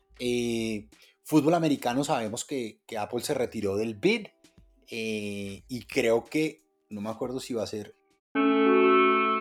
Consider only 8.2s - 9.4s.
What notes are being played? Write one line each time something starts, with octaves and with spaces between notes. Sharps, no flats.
A3 C#4
F#4